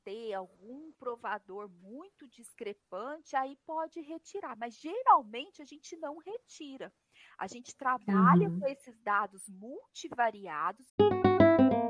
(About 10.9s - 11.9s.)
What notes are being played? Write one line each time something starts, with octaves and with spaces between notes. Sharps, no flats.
G#4
F#4
F#4
E4
C4
A#3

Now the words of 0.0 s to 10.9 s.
ter algum provador muito discrepante, aí pode retirar, mas geralmente a gente não retira. A gente trabalha uhum. com esses dados multivariados,